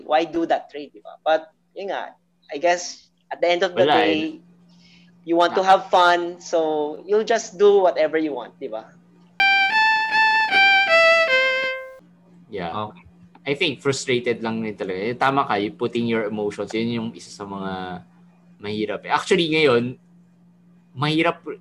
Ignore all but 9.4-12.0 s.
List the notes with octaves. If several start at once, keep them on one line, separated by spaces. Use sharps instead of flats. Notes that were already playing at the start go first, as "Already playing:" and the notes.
Already playing: G5
A5
A5
G5
E5
C5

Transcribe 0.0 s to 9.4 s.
Why do that trade, di ba? But yun nga, I guess at the end of the Wala, day, you want to have fun, so you'll just do whatever you want, di ba?